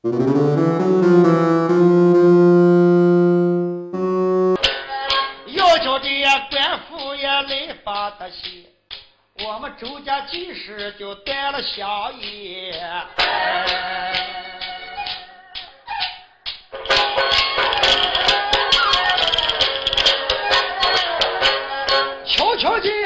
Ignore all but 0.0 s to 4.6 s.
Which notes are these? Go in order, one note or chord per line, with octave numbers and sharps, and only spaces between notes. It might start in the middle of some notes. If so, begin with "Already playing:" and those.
A#2
B2
C3
C#3
D3
E3
F#3
F3
E3
F3
F3
F#3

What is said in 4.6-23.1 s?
要叫这官府也来把他写。我们周家几时就断了香烟。悄悄地